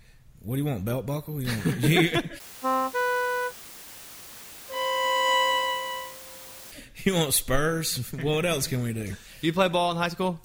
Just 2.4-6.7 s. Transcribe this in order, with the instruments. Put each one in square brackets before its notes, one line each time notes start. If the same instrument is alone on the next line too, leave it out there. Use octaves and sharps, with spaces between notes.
[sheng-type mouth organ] C4
B4
[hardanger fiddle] C5 B5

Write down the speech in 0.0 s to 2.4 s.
What do you want? Belt buckle? You want, you,